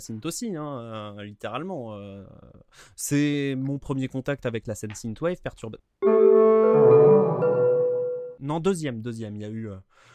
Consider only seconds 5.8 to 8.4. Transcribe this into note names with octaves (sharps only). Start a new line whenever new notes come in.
G4
A3 A4
A3
B4
D3 A4
B2
A4
D3
G3
E3
B2
D3 B4
B2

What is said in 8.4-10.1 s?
Non, deuxième, deuxième. Il y a eu, euh,